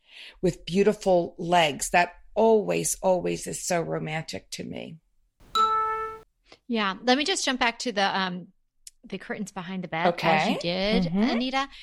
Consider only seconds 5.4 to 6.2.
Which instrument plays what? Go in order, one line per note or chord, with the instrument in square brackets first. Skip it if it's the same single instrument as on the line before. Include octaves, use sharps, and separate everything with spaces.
[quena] A4 [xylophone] E6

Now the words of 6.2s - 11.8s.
Yeah. Let me just jump back to the um the curtains behind the bed as Okay. you did, Mhm. Anita.